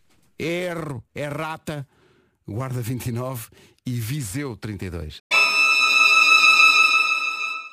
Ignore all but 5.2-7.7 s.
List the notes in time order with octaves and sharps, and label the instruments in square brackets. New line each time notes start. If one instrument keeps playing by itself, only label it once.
[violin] D#6 E6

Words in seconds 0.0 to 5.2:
Erro, é rata. Guarda 29 e Viseu 32.